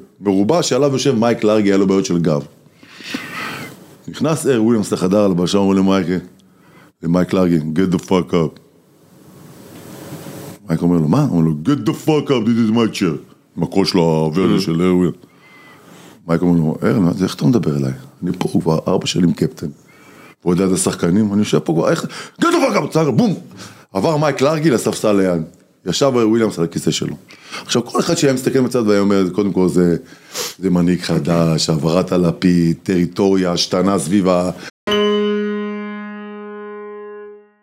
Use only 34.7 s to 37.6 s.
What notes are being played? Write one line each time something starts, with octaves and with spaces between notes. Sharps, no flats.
G#3 F#7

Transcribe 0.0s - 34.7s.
מרובע, שעליו יושב מייק לארגי, היה לו בעיות של גב. נכנס אר וויליאמס לחדר הלבשה, אומר למייק, למייק לארגי, get the fuck up. מייק אומר לו, מה? הוא אומר לו, get the fuck up, this is my chair. עם הקול שלו הוורדה של אר וויליאמס. מייק אומר לו, אר, איך אתה מדבר אליי? אני פה כבר ארבע שנים קפטן. ועוד ליד השחקנים, אני יושב פה כבר, איך... get the fuck up, צ'ר, בום! עבר מייק לארגי לספסל ליד. ישב וויליאמס על הכיסא שלו. עכשיו כל אחד שהיה מסתכל מצד והיה אומר, קודם כל זה, זה מנהיג חדש, העברת הלפיד, טריטוריה, השתנה סביב ה...